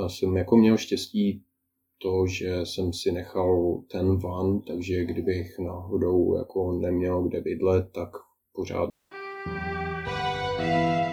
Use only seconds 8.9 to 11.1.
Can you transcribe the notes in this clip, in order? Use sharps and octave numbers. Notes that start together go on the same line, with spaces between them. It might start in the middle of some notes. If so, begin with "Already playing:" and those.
G4
E2 F#3
G1 F2 B4 F#5
E2 E5 F5